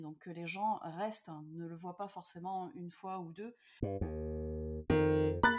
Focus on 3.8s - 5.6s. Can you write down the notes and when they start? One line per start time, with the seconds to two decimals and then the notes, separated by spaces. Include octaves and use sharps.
3.82 G2
4.01 D#2
4.90 F2 D#3
5.43 A#3 B5 F#6 A6